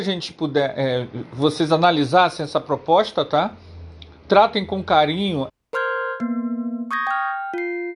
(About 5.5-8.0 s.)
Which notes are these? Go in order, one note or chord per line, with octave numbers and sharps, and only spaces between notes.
A#4 C5 C6 F6 G6 G#6
A#3 B3
C#6 D#6 G6 G#6 A#6
G5 F6
F4 C7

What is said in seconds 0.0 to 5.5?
gente puder, é, vocês analisassem essa proposta, tá? Tratem com carinho